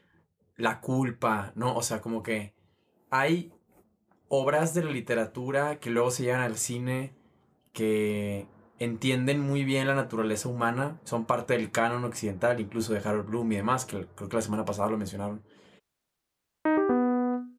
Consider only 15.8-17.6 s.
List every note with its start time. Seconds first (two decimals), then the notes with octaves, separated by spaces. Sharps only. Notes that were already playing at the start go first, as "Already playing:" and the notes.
16.65 D#4
16.77 G4
16.89 B3